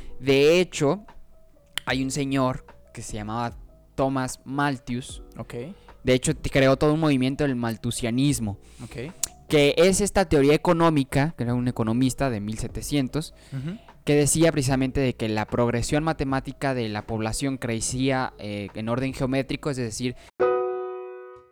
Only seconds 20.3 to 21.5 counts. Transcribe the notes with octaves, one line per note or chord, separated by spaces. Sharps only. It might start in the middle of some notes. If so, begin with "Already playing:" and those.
F#4 B4 D#6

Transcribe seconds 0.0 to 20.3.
De hecho, hay un señor que se llamaba Thomas Malthus. Ok, De hecho, creó todo un movimiento del malthusianismo, ok. Que es esta teoría económica, que era un economista de 1700, Ujú. que decía precisamente de que la progresión matemática de la población crecía eh, en orden geométrico, es decir,